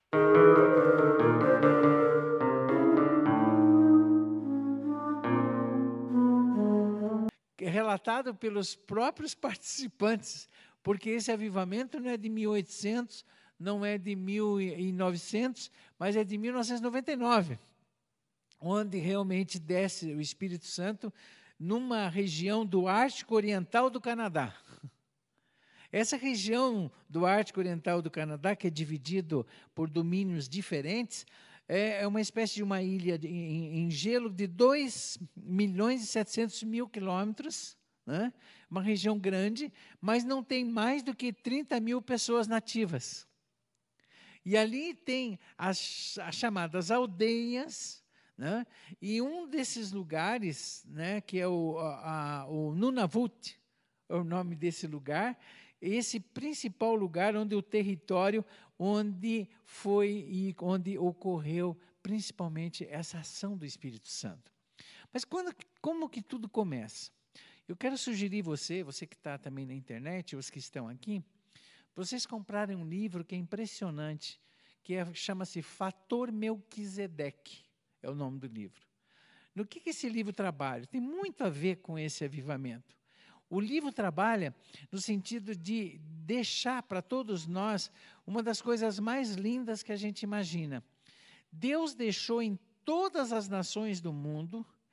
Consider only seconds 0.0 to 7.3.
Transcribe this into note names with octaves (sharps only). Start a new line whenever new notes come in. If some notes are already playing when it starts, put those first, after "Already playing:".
D#3 G#4
E3
D#3 C5
B4
D3
A#4
D#3 A4
A#2 A#4
D3 C5
D3 A#4
D3
C3
C#3 E4
D#4
D3
D4
A2
D#4
C#4
D4
A#2 C4
B3
G#3
G#3
A3